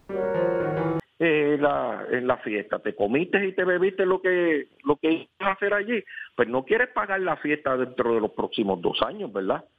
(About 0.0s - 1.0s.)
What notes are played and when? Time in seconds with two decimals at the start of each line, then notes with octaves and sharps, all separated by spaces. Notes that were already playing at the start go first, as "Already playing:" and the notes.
0.09 G3 F#4 A#4 C#5
0.23 G3
0.34 F3
0.60 D#3
0.77 E3